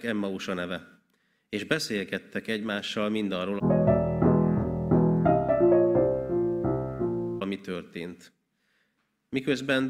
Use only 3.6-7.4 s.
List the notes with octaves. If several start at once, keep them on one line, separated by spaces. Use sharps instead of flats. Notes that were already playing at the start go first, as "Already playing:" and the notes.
Already playing: E2 B2 G#3
C#5 D#5
E1 D5 E5
E2 B2 G#3
E1
E2 B2 G#3
C2 D#5 F5
D5 E5
A#2 F3
C#5 D#5
C2 C5 D5
A#2 F3
C2
A#2 F3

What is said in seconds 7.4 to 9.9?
ami történt. Miközben